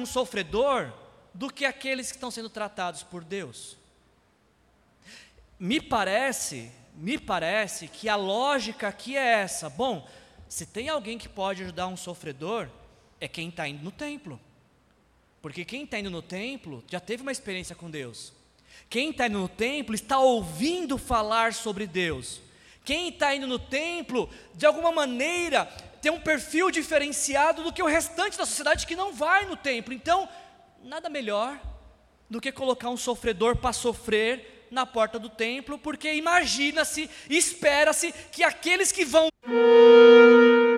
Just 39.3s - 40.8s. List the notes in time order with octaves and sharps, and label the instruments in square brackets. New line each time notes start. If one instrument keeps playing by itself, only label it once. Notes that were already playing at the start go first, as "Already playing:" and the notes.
[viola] B3 A#4